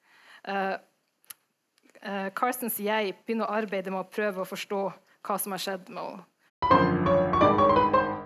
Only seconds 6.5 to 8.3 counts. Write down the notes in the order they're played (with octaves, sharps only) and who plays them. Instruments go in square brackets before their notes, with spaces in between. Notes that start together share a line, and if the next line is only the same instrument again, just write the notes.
[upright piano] B5
G#1 F#2 D3 F3 C5 C6
C#5 C#6
C#6
G#1 G2 D#3 G#3 D5 D6
C#5 C#6
C6
B4 B5
C5 C6